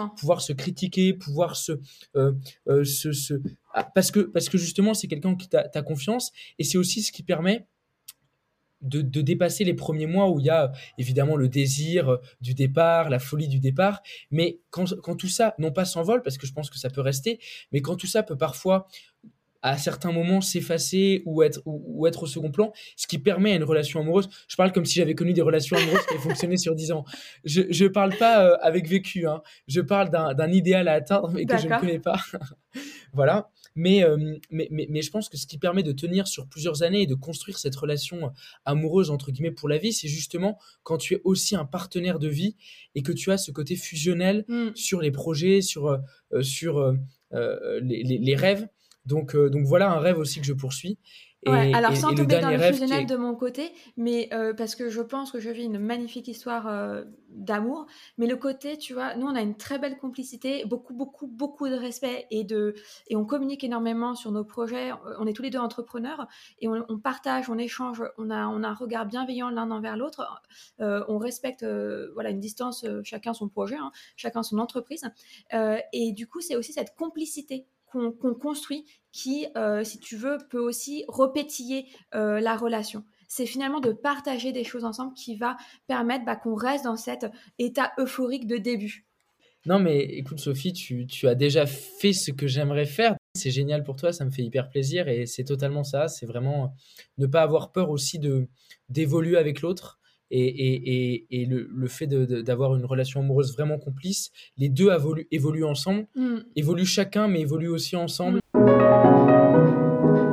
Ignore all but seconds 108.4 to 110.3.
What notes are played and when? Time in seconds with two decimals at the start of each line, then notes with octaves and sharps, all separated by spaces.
108.54 B2 G#3 B3 D#5
108.67 C#5
108.80 D#5
108.92 G#5
109.03 C#3 F#3 B3 F#5
109.28 D#5
109.53 D#3 B3 B4
110.03 D#3 G#3 B3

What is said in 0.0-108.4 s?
pouvoir se critiquer, pouvoir se, euh, euh, se, se... Ah, parce que parce que justement c'est quelqu'un qui t'a confiance et c'est aussi ce qui permet de, de, dépasser les premiers mois où il y a évidemment le désir du départ, la folie du départ, mais quand, quand tout ça, non pas s'envole, parce que je pense que ça peut rester, mais quand tout ça peut parfois à certains moments s'effacer ou être ou, être au second plan, ce qui permet à une relation amoureuse. Je parle comme si j'avais connu des relations amoureuses qui fonctionné sur dix ans. Je je parle pas euh, avec vécu, hein. Je parle d'un d'un idéal à atteindre mais que je ne connais pas. voilà. Mais, euh, mais, mais mais je pense que ce qui permet de tenir sur plusieurs années et de construire cette relation amoureuse entre guillemets pour la vie, c'est justement quand tu es aussi un partenaire de vie et que tu as ce côté fusionnel mm. sur les projets, sur euh, sur les, les, les rêves donc, euh, donc voilà un rêve aussi que je poursuis. Et, ouais, alors sans tomber dans le fusionnel de mon côté, mais euh, parce que je pense que je vis une magnifique histoire euh, d'amour, mais le côté, tu vois, nous on a une très belle complicité, beaucoup, beaucoup, beaucoup de respect et de et on communique énormément sur nos projets. On est tous les deux entrepreneurs et on, on partage, on échange, on a on a un regard bienveillant l'un envers l'autre. Euh, on respecte voilà une distance, chacun son projet, hein, chacun son entreprise, et du coup c'est aussi cette complicité qu'on construit qui, euh, si tu veux, peut aussi repétiller euh, la relation. C'est finalement de partager des choses ensemble qui va permettre bah, qu'on reste dans cet état euphorique de début. Non, mais écoute, Sophie, tu, tu as déjà fait ce que j'aimerais faire. C'est génial pour toi, ça me fait hyper plaisir et c'est totalement ça. C'est vraiment ne pas avoir peur aussi de d'évoluer avec l'autre et, et, et, le, le fait d'avoir une relation amoureuse vraiment complice, les deux évoluent, évoluent ensemble, mm. évoluent chacun, mais évoluent aussi ensemble.